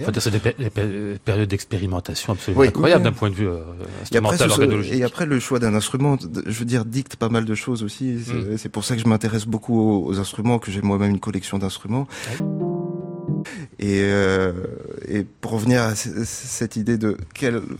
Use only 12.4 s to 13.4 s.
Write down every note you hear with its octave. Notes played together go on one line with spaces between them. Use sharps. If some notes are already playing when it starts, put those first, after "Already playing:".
Already playing: D#3 G3
F3
F3
D#3 G3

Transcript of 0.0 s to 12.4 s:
Enfin, c'est des, pé- des pé- périodes d'expérimentation absolument Oui. incroyables Oui. d'un point de vue euh, Et après, instrumental, ce- organologique. et après, le choix d'un instrument, je veux dire, dicte pas mal de choses aussi. C'est Mm. pour ça que je m'intéresse beaucoup aux, aux instruments, que j'ai moi-même une collection d'instruments.